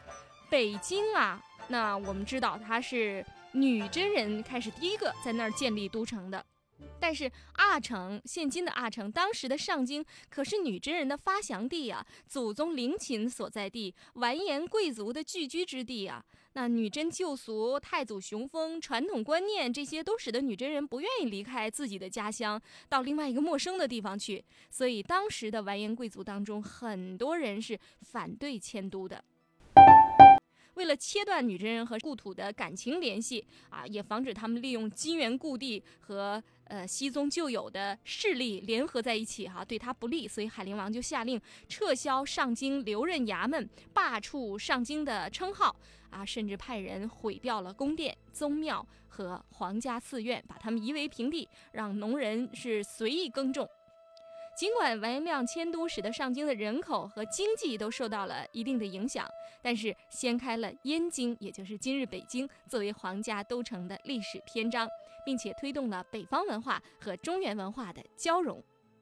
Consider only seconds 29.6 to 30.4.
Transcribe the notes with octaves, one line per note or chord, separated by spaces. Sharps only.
G5
A5
G5